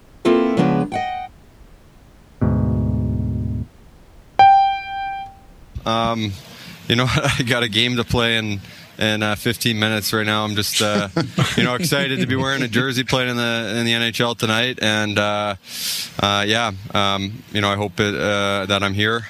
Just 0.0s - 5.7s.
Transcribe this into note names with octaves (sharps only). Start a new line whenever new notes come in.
A#3 C4 E4 F4 A4 B4
C#3 F3 G#3 B3 C#4 D4
D#5 F#5 G5
D2 G#2 B2
G5